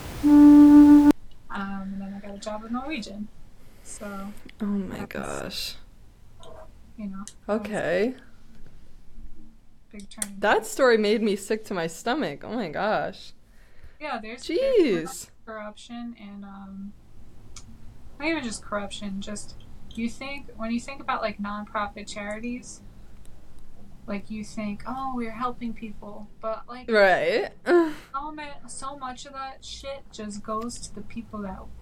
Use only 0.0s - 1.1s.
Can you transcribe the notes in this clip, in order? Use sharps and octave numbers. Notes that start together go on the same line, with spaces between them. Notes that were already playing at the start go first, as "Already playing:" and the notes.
D4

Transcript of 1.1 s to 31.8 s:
Um, and then I got a job with Norwegian. So oh my gosh. you know, that was a Okay. big turn. That story made me sick to my stomach. Oh my gosh. Yeah, there's, there's corruption and um, not even just corruption. Just you think when you think about like nonprofit charities, like you think, oh, we're helping people, but like Right. so, so much of that shit just goes to the people that